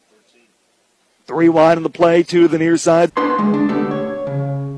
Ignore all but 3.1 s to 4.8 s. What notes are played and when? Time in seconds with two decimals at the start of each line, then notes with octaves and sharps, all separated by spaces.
3.17 B3 D4 B4 C6
3.38 D2 G#3
3.54 D4
3.69 B2 D3 A3 B3 G4 A4
3.91 C#5
4.27 C#3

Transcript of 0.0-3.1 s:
Three wide in the play, two to the near side.